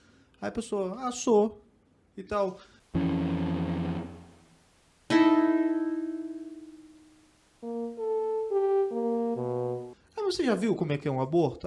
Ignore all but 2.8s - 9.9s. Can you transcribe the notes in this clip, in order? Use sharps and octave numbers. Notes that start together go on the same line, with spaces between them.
F2 E3 C#4
D#4 E4 A4
A#3
A4
G4
A#3
B2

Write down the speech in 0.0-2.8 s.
Aí a pessoa, ah, sou, e tal.